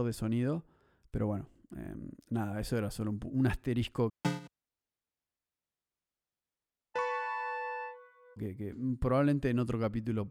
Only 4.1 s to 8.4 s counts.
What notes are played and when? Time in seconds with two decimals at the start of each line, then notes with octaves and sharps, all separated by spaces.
4.25 C#3 F3 D4
6.96 B4 A5 B5 C#6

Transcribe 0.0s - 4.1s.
de sonido, pero bueno, em, nada, eso era solo un, asterisco